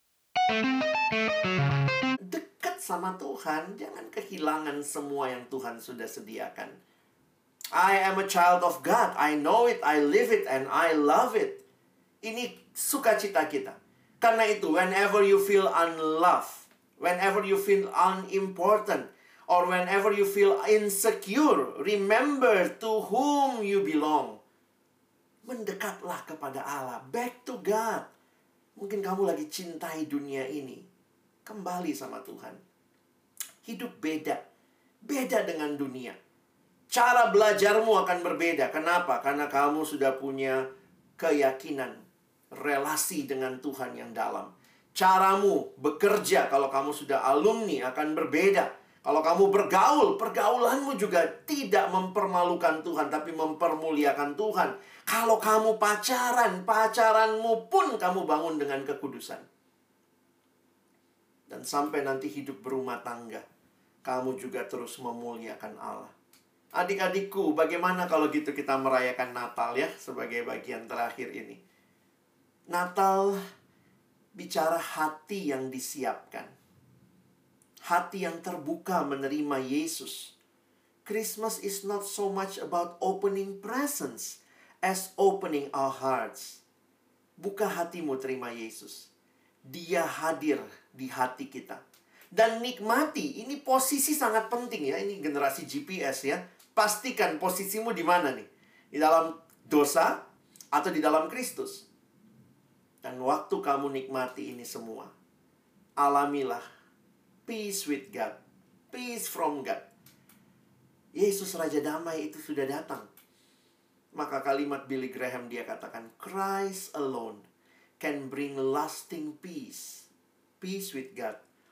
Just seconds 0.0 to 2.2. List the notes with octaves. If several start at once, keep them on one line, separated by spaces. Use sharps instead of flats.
F#5
A3
C4
D#5
A5
A3
D#5
F#3
C#3
C#3
C5
C4